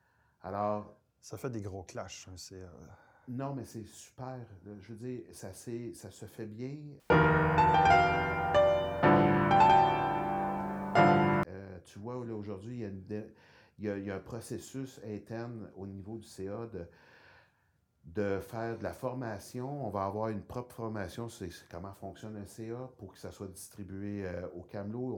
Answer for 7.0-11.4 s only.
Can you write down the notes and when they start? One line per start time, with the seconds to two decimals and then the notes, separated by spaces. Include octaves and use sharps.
7.10 F1 D#2 D#3 A#4
7.58 A5
7.74 G5
7.85 G5
7.90 F5
8.54 D5
9.03 A1 G2 D3 F3
9.51 G5
9.60 A5
9.70 G5
10.95 A1 G2 D3 F3 F5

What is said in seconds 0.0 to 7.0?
Alors, Ça fait des gros clashs, un CA. non, mais c'est super. Je veux dire, ça, ça se fait bien.